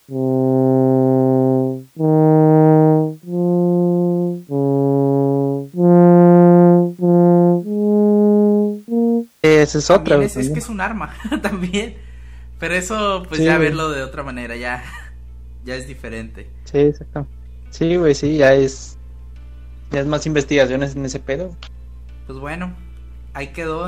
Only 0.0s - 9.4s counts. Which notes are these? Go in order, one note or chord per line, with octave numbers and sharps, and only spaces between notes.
C3
D#3
F3
C#3
F3
F3
G#3
A#3